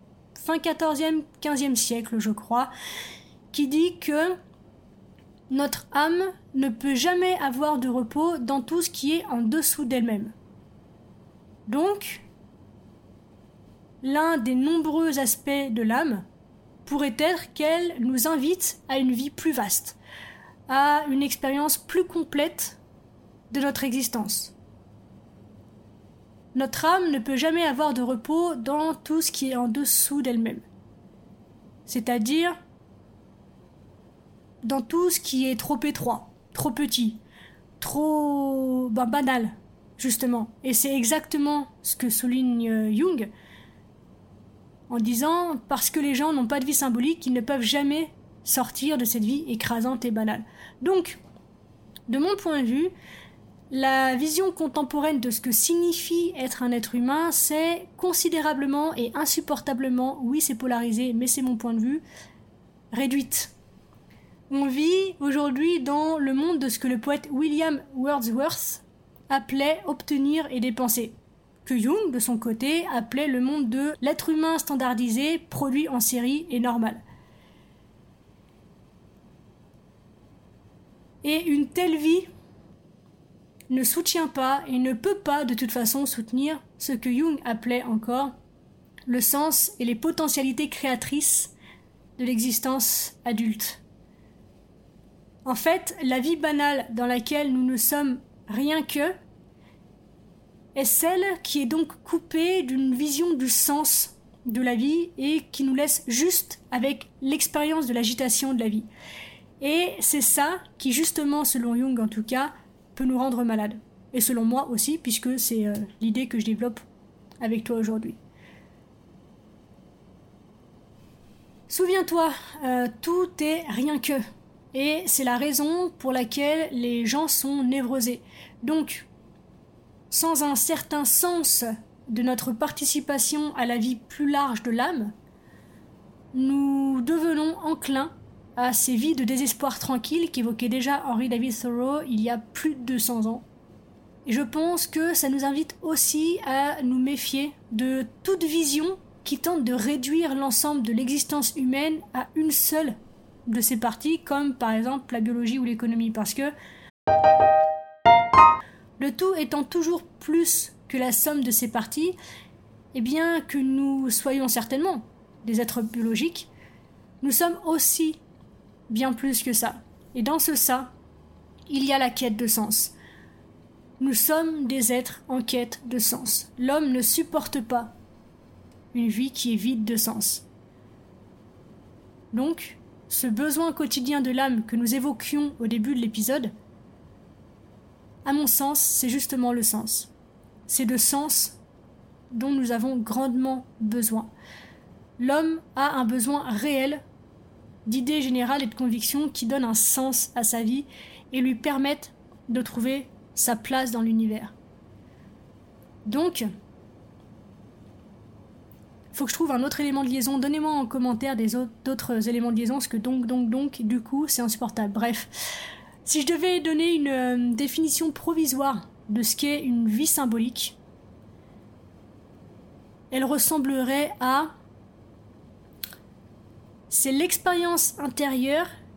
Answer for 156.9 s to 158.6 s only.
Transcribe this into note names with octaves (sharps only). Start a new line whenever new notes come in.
D#5 G5
D#5 G5
D#5 G5
F5 A#5
C6
A#5 D#6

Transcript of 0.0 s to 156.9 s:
fin 14e, 15e siècle, je crois, qui dit que notre âme ne peut jamais avoir de repos dans tout ce qui est en dessous d'elle-même. Donc, l'un des nombreux aspects de l'âme pourrait être qu'elle nous invite à une vie plus vaste, à une expérience plus complète notre existence. Notre âme ne peut jamais avoir de repos dans tout ce qui est en dessous d'elle-même. C'est-à-dire dans tout ce qui est trop étroit, trop petit, trop ben, banal, justement. Et c'est exactement ce que souligne Jung en disant parce que les gens n'ont pas de vie symbolique, ils ne peuvent jamais sortir de cette vie écrasante et banale. Donc, de mon point de vue, la vision contemporaine de ce que signifie être un être humain, c'est considérablement et insupportablement, oui c'est polarisé, mais c'est mon point de vue, réduite. On vit aujourd'hui dans le monde de ce que le poète William Wordsworth appelait obtenir et dépenser, que Jung, de son côté, appelait le monde de l'être humain standardisé, produit en série et normal. Et une telle vie ne soutient pas et ne peut pas de toute façon soutenir ce que Jung appelait encore le sens et les potentialités créatrices de l'existence adulte. En fait, la vie banale dans laquelle nous ne sommes rien que est celle qui est donc coupée d'une vision du sens de la vie et qui nous laisse juste avec l'expérience de l'agitation de la vie. Et c'est ça qui, justement, selon Jung en tout cas, peut nous rendre malades. Et selon moi aussi, puisque c'est euh, l'idée que je développe avec toi aujourd'hui. Souviens-toi, euh, tout est rien que. Et c'est la raison pour laquelle les gens sont névrosés. Donc, sans un certain sens de notre participation à la vie plus large de l'âme, nous devenons enclins à ces vies de désespoir tranquille qu'évoquait déjà Henry David Thoreau il y a plus de 200 ans. Et je pense que ça nous invite aussi à nous méfier de toute vision qui tente de réduire l'ensemble de l'existence humaine à une seule de ces parties, comme par exemple la biologie ou l'économie, parce que